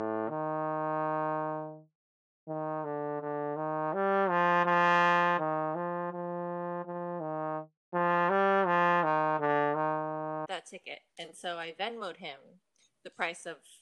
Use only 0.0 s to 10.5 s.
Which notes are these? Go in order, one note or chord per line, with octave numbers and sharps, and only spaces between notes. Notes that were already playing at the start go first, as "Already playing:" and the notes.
Already playing: A2
D#3
D#3
D3
D3
D#3
G3
F3
F3
D#3
F3
F3
F3
D#3
F3
G3
F3
D#3
D3
D#3